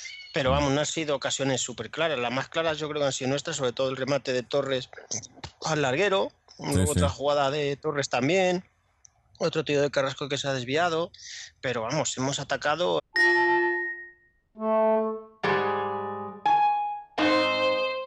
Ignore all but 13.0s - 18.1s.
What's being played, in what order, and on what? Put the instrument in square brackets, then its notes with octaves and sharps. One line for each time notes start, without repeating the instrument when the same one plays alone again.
[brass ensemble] F4 A5 [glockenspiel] A#6
[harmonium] A3
[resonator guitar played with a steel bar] G#2 G3 G#3
G#5
[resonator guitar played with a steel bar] G#2 C4 D#4 [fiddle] C5